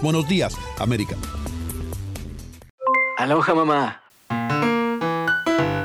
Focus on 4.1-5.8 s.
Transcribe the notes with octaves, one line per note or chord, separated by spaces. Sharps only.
A#2
D3
A#3
E3
F#6
E4
G1